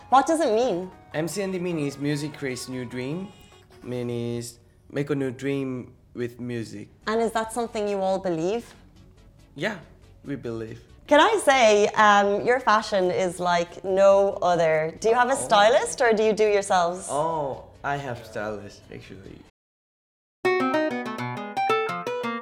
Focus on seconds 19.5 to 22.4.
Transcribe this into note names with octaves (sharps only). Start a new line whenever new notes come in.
F#4
C4
D#4
B3
A3
B2
G#3
G5
A4
F3
B4
A#3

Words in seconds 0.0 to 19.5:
What does it mean? MCND means music creates new dream. Means make a new dream with music. And is that something you all believe? Yeah, we believe. Can I say, um, your fashion is like no other. Do you have a stylist or do you do yourselves? Oh, I have stylist actually.